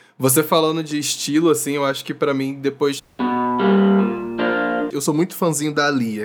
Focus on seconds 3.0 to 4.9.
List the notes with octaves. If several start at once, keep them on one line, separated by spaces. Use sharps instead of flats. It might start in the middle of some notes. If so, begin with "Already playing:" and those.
B2
G3 A#3
A#2
F3 A#3 D4 F4